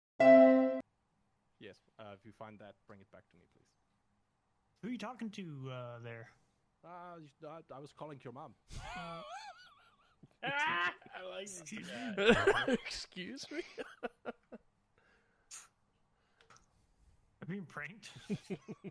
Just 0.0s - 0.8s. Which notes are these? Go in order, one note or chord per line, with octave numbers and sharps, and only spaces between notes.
C4 E5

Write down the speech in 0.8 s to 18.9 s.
yes. Uh, if you find that, bring it back to me, please. Who are you talking to uh, there? You I, I was calling your mom. I like that. Excuse me. I'm being pranked.